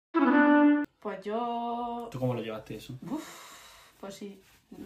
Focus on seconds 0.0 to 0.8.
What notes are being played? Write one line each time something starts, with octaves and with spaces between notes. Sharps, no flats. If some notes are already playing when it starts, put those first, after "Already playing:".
E4
C#4
B3
D4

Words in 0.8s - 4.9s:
Pues yo. ¿Tú cómo lo llevaste eso? Pues sí.